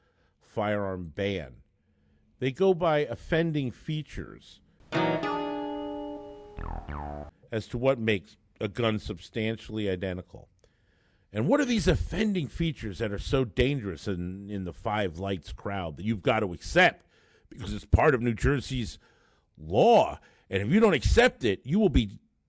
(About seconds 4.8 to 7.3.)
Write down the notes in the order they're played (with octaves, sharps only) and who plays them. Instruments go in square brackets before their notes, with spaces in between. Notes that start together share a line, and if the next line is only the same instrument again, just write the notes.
[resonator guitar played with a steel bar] A#2 E3 F#3 [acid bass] D#4
[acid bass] D4 [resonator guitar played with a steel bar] G#4
[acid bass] E1
D2